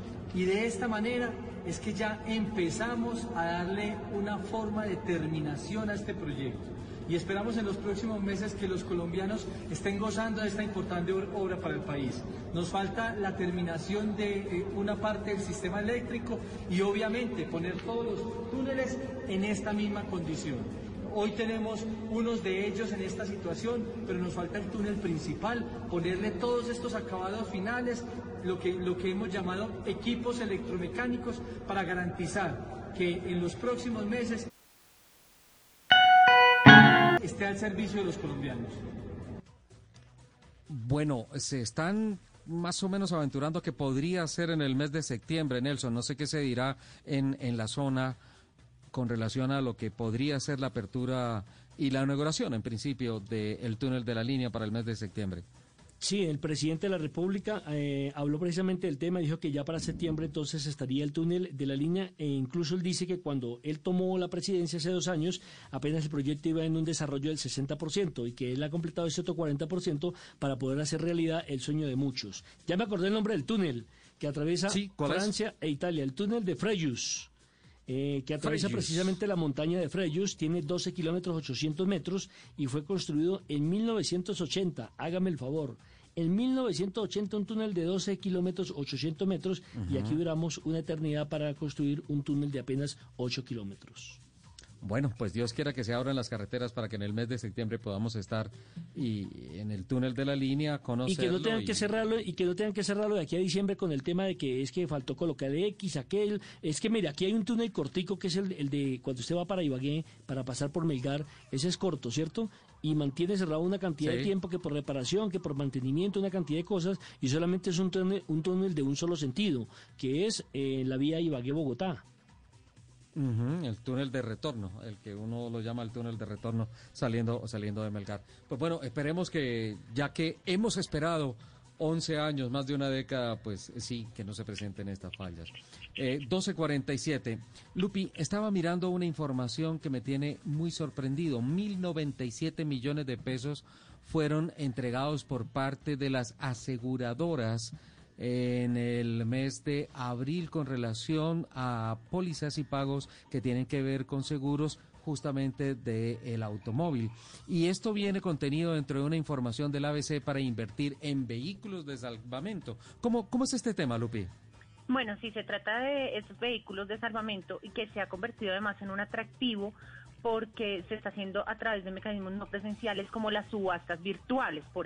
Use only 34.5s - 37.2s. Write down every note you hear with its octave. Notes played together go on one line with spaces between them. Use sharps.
F#5
B4
C#3 A3 F#5 G#5
F4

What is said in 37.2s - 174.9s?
esté al servicio de los colombianos. Bueno, se están más o menos aventurando que podría ser en el mes de septiembre, Nelson. No sé qué se dirá en, en la zona con relación a lo que podría ser la apertura y la inauguración, en principio, del túnel de la línea para el mes de septiembre. Sí, el presidente de la República eh, habló precisamente del tema, dijo que ya para septiembre entonces estaría el túnel de la línea e incluso él dice que cuando él tomó la presidencia hace dos años, apenas el proyecto iba en un desarrollo del 60% y que él ha completado ese otro 40% para poder hacer realidad el sueño de muchos. Ya me acordé el nombre del túnel que atraviesa Francia e Italia, el túnel de Frejus. Eh, que atraviesa precisamente la montaña de Frejus, tiene 12 kilómetros 800 metros y fue construido en 1980. Hágame el favor. En 1980 un túnel de 12 kilómetros 800 metros y aquí duramos una eternidad para construir un túnel de apenas 8 kilómetros. Bueno, pues Dios quiera que se abran las carreteras para que en el mes de septiembre podamos estar y en el túnel de la línea conocerlo. Y que no tengan que cerrarlo y que no tengan que cerrarlo de aquí a diciembre con el tema de que es que faltó colocar X, aquel. Es que mire, aquí hay un túnel cortico que es el, de cuando usted va para Ibagué para pasar por Melgar. Ese es corto, ¿cierto? Y mantiene cerrado una cantidad de tiempo que por reparación, que por mantenimiento, una cantidad de cosas y solamente es un túnel, un túnel de un solo sentido, que es eh, la vía El túnel de retorno, el que uno lo llama el túnel de retorno saliendo, saliendo de Melgar. Pues bueno, esperemos que, ya que hemos esperado 11 años, más de una década, pues sí, que no se presenten estas fallas. Eh, 1247. Lupi, estaba mirando una información que me tiene muy sorprendido. 1.097 millones de pesos fueron entregados por parte de las aseguradoras en el mes de abril con relación a pólizas y pagos que tienen que ver con seguros justamente del automóvil. Y esto viene contenido dentro de una información del ABC para invertir en vehículos de salvamento. ¿Cómo, cómo es este tema, Lupi? Bueno, si se trata de esos vehículos de salvamento y que se ha convertido además en un atractivo porque se está haciendo a través de mecanismos no presenciales como las subastas virtuales, por